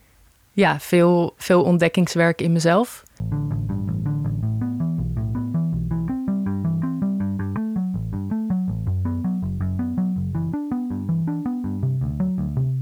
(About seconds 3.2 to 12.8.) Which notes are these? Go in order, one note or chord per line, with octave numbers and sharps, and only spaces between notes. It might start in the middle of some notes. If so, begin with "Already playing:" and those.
Already playing: A1
D3
A1
G2
A1
D3
A1
A2
B3
E3
B1
A2
B3
E3
B1
E3
C4
G3
G2
E3
C4
G3
G2
G2
A3
F#3
A1
G2
A3
F#3
A1
F#2
B3
F#3
F#1
F#2
B3
F#3
F#1
E3
D4
B3
G2
E3
D4
B3
G2
C3
D2
F#3
D2
C3